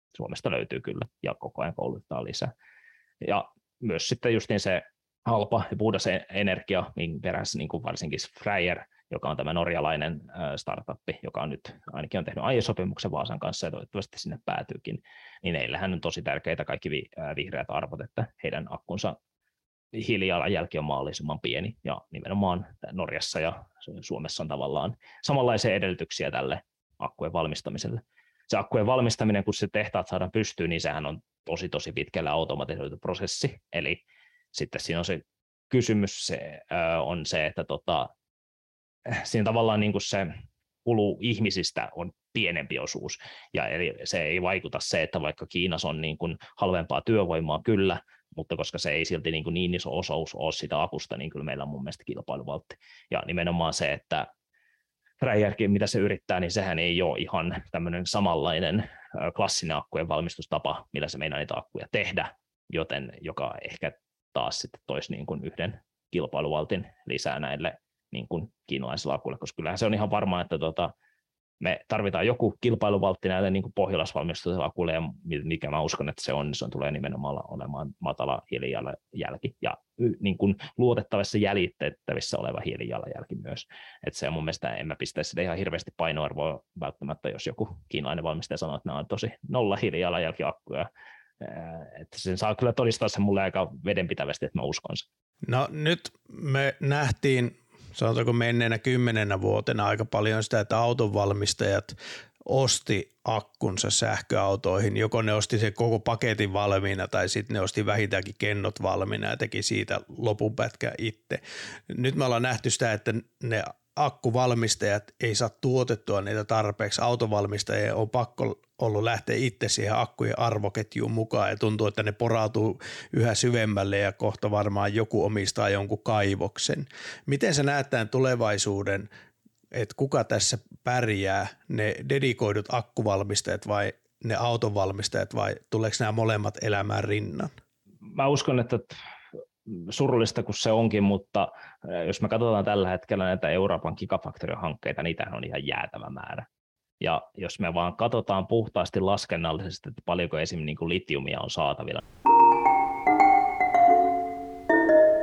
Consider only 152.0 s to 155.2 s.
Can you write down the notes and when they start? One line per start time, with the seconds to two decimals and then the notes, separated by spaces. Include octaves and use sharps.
152.25 C#4 F4 A#4 A#5
152.40 A#5
152.52 G#5
152.66 G5
153.07 D#4 G#4 B4 F#5
153.20 G5
153.61 F#5
153.74 F5
153.88 C#4 F#4 A4
154.69 E4 A4 C5 E5
154.89 D#5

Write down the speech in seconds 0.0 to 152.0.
Suomesta löytyy kyllä, ja koko ajan koulutetaan lisää. Ja myös sitten just niin se halpa ja puhdas e-, energia, niin perässä niin kuin varsinkin Freyr joka on tämä norjalainen startup, joka on nyt ainakin on tehnyt aiesopimuksen Vaasan kanssa ja toivottavasti sinne päätyykin, niin heillähän on tosi tärkeitä kaikki vi, vihreät arvot, että heidän akkunsa hiilijalanjälki on mahdollisimman pieni ja nimenomaan Norjassa ja Suomessa on tavallaan samanlaisia edellytyksiä tälle akkujen valmistamiselle. Se akkujen valmistaminen, kun se tehtaat saadaan pystyyn, niin sehän on tosi tosi pitkällä automatisoitu prosessi, eli sitten siinä on se kysymys se, on se, että tota, siinä tavallaan niin kuin se kulu ihmisistä on pienempi osuus. Ja eli se ei vaikuta se, että vaikka Kiinassa on niin kuin halvempaa työvoimaa kyllä, mutta koska se ei silti niin, kuin niin iso osuus ole sitä akusta, niin kyllä meillä on mun mielestä kilpailuvaltti. Ja nimenomaan se, että Freyerkin, mitä se yrittää, niin sehän ei ole ihan tämmöinen samanlainen klassinen akkujen valmistustapa, millä se meinaa niitä akkuja tehdä, joten joka ehkä taas sitten toisi niin kuin yhden kilpailuvaltin lisää näille niin kuin kiinalaisilla akuille, koska kyllähän se on ihan varmaa, että tota, me tarvitaan joku kilpailuvaltti näille niin kuin pohjolasvalmistuksille akuille, ja mikä mä uskon, että se on, niin se on tulee nimenomaan olemaan matala hiilijalanjälki ja niin kuin luotettavissa jäljitettävissä oleva hiilijalanjälki myös. Että se on mun mielestä, en mä pistä sitä ihan hirveästi painoarvoa välttämättä, jos joku kiinalainen valmistaja sanoo, että nämä on tosi nolla hiilijalanjälki akkuja, että sen saa kyllä todistaa sen mulle aika vedenpitävästi, että mä uskon sen. No nyt me nähtiin, sanotaanko menneenä kymmenenä vuotena aika paljon sitä, että autonvalmistajat osti akkunsa sähköautoihin. Joko ne osti sen koko paketin valmiina tai sitten ne osti vähintäänkin kennot valmiina ja teki siitä lopupätkä itse. Nyt me ollaan nähty sitä, että ne akkuvalmistajat ei saa tuotettua niitä tarpeeksi. Autovalmistajien on pakko ollut lähteä itse siihen akkujen arvoketjuun mukaan ja tuntuu, että ne porautuu yhä syvemmälle ja kohta varmaan joku omistaa jonkun kaivoksen. Miten sä näet tämän tulevaisuuden, että kuka tässä pärjää, ne dedikoidut akkuvalmistajat vai ne autonvalmistajat vai tuleeko nämä molemmat elämään rinnan? Mä uskon, että surullista kuin se onkin, mutta jos me katsotaan tällä hetkellä näitä Euroopan Gigafactory-hankkeita, niitä on ihan jäätävä määrä. Ja jos me vaan katsotaan puhtaasti laskennallisesti, että paljonko esimerkiksi niin kuin litiumia on saatavilla